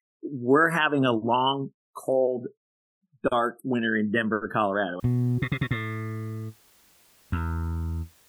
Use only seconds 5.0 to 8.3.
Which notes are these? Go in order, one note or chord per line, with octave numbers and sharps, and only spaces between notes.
B2
B2
C3
B2
A2
E2